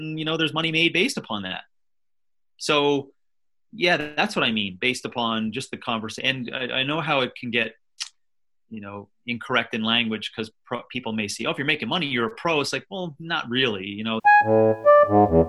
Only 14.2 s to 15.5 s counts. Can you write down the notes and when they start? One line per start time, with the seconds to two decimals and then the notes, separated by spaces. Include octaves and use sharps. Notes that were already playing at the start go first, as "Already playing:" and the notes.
14.26 G#5
14.43 A2
14.86 D5
15.07 G#2
15.28 E2